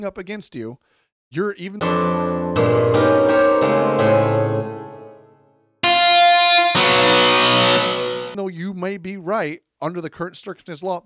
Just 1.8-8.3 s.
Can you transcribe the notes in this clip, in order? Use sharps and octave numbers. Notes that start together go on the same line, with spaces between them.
F2 D4 A4 B4 E5 C6
G2 A#2 G#3
B3 C#4 D#4 F#4 G4 A#4
G4 A#4 C5 C#5
C#3 G#3 A3 C4
A2 A3 G#4 B5
F4
F#3 B3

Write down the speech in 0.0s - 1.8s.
up against you you're even